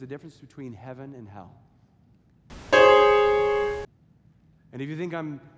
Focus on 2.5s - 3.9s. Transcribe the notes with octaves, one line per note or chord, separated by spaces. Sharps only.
G#4 C5 C#5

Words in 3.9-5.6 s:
And if you think I'm